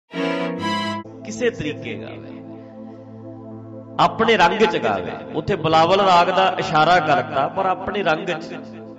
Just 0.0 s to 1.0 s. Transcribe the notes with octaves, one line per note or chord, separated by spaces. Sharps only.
F3 B3 C#4 E4 A#4
G#2 E4 B5 C6